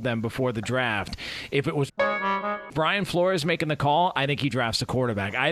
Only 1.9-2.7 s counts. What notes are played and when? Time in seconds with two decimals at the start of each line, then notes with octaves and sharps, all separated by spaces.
1.99 G#3 C#5
2.21 G3
2.43 G#3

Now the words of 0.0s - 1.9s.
them before the draft if it was